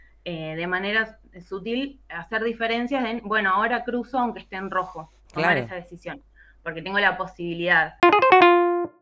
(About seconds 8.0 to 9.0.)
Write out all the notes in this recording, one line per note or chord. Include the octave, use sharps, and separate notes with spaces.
F4
G#4
C5
F#4
F4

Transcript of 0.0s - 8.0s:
eh, de manera sutil hacer diferencias en, bueno, ahora cruzo aunque esté en rojo, tomar Claro. esa decisión, porque tengo la posibilidad.